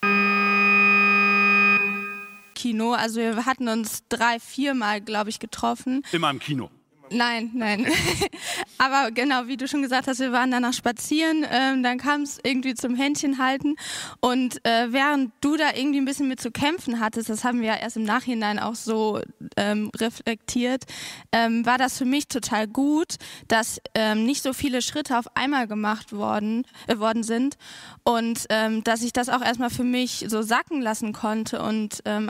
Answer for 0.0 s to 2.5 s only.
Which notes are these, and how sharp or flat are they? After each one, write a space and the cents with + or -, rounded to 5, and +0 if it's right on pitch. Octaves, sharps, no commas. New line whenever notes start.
G3 +40 D#6 +0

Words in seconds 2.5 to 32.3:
Kino. Also wir hatten uns drei, viermal, glaube ich, getroffen. Immer im Kino. Nein, nein. Aber genau, wie du schon gesagt hast, wir waren danach spazieren, ähm, dann kam es irgendwie zum Händchen halten. Und äh, während du da irgendwie ein bisschen mit zu kämpfen hattest, das haben wir ja erst im Nachhinein auch so ähm, reflektiert, ähm, war das für mich total gut, dass ähm, nicht so viele Schritte auf einmal gemacht worden, äh, worden sind und ähm, dass ich das auch erstmal für mich so sacken lassen konnte und ähm,